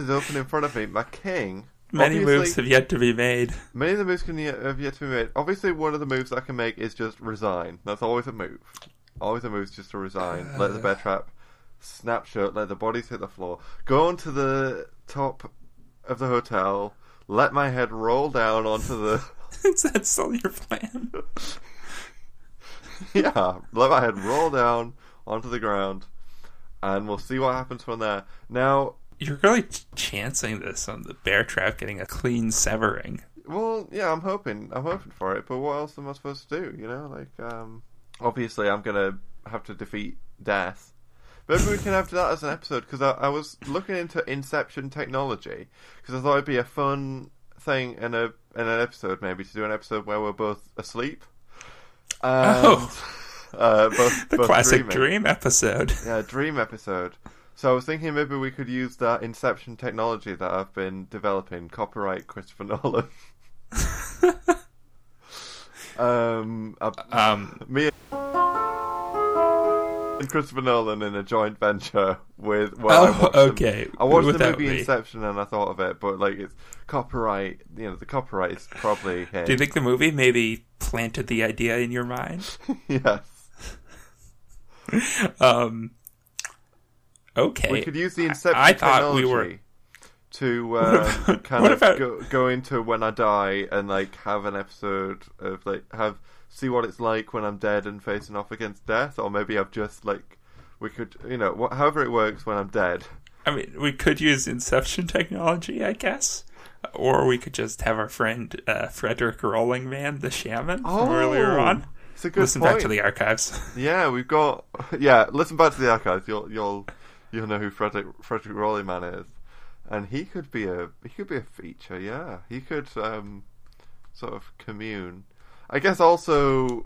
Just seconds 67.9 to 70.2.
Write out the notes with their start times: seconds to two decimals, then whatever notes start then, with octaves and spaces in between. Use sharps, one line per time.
68.12 C#4
68.34 F4
68.55 A4
69.14 G#4
69.35 E4
69.64 G#4